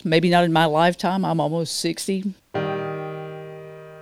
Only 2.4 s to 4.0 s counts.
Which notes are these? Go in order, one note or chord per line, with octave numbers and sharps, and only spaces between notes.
D#3 G3